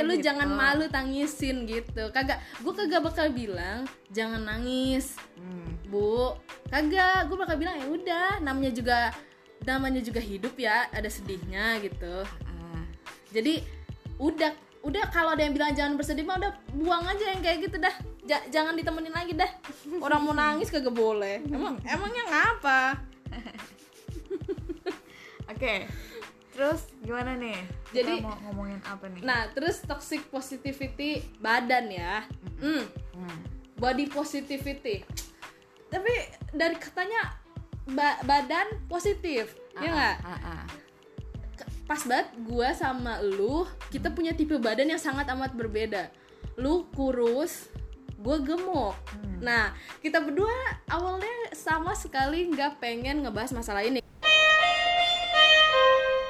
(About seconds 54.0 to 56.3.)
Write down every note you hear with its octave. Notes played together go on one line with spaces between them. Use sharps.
D#5
F5
F5
D#5
C5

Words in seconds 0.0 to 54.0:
Oh, lu gitu. jangan malu tangisin gitu. Kagak gua kagak bakal bilang jangan nangis. Hmm. bu kagak gua bakal bilang ya udah namanya juga namanya juga hidup ya ada sedihnya gitu. Ah. jadi udah udah kalau ada yang bilang jangan bersedih mah udah buang aja yang kayak gitu dah Ja- jangan ditemenin lagi dah orang mau nangis kagak boleh emang emangnya ngapa Oke. Terus gimana nih? Jadi- Kita mau ngomongin apa nih? Nah, terus toxic positivity badan ya. Hmm. body positivity. Tapi dari katanya ba- badan positif, ya nggak? Ah, ah. Pas banget gua sama lu, kita punya tipe badan yang sangat amat berbeda. Lu kurus, gue gemuk. Nah, kita berdua awalnya sama sekali nggak pengen ngebahas masalah ini